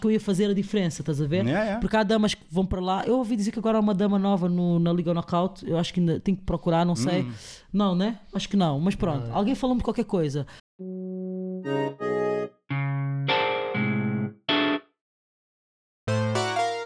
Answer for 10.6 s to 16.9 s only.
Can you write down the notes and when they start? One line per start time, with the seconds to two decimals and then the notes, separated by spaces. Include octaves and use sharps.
10.80 F#3
11.65 G2 C#3 D#4 A#5
12.01 B1 G#4 D#5
12.70 C#3
13.28 G#4 A#4 C5 D5 F#5 A5
13.74 A2 C3 G#3
14.49 D4 F#4 G#4 A4 B4 E5
16.07 A2 C5
16.35 E4 F#4 D5 F#5 A#5 D6
16.56 A#4 F5